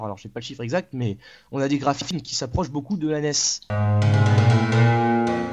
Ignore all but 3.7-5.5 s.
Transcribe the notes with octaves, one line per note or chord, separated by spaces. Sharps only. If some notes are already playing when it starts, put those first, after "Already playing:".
Already playing: G#2
C#3
C3
B2
A#2
A2
A#2
F2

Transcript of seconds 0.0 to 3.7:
Alors je sais pas le chiffre exact, mais on a des graphismes qui s'approchent beaucoup de la NES.